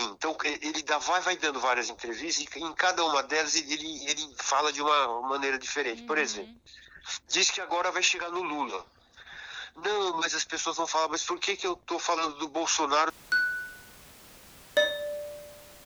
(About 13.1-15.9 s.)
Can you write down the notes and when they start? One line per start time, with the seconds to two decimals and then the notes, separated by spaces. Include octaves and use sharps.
13.32 F#6
14.77 D5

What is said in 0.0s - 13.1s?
Então, ele dá, vai, vai dando várias entrevistas e em cada uma delas ele, ele fala de uma maneira diferente. Uhum. Por exemplo, diz que agora vai chegar no Lula. Não, mas as pessoas vão falar, mas por que, que eu estou falando do Bolsonaro